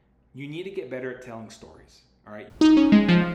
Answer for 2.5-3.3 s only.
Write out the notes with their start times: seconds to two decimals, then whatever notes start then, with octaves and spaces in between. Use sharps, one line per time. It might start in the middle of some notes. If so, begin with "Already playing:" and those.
2.61 D#4
2.77 C#4
2.92 G#3
3.09 F3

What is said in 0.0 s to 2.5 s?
you need to get better at telling stories. All right.